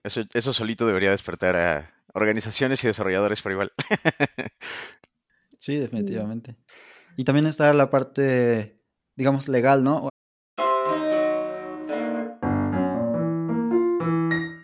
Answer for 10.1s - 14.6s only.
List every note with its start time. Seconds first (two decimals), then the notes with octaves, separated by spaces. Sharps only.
10.59 G4 C5 E5
10.85 D#2 D#4
11.12 F#3
11.89 D3 A#3
12.43 G1
12.72 F#2
12.94 A#2
13.14 E3
13.49 A#3
13.71 F4
14.00 E3
14.31 A#6